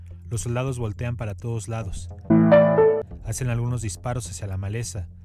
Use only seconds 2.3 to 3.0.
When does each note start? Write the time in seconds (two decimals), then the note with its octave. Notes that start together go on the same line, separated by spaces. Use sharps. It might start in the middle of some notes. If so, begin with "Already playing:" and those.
Already playing: A2 E3
2.52 D5
2.78 A4